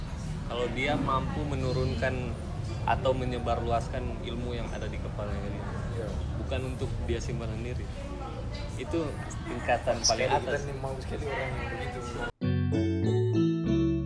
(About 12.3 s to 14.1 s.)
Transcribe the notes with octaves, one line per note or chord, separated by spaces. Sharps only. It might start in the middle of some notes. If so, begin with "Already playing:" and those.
F#2 C#3 F#3 B3
F#2 F#3 C#4 E4 A4
A2 A3 F#4 A4
E3 A3 E4
C#2 C#3 F#3 A3 E4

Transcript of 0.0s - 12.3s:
kalau dia mampu menurunkan atau menyebarluaskan ilmu yang ada di kepalanya dia. Ya. bukan untuk dia simpan sendiri. Itu tingkatan paling sekali kita atas. nih mau sekali orang yang begitu.